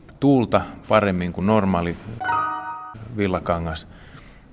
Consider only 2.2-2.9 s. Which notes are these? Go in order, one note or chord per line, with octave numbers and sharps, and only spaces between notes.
F#5 A#5 D6 D#6 F#6